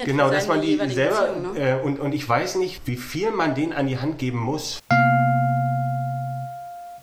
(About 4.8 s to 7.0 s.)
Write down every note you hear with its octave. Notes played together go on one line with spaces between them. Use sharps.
C3 A#3 B3 F5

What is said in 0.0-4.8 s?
Genau, dass man die selber, Beziehung, ne? äh, und, und ich weiß nicht, wie viel man denen an die Hand geben muss,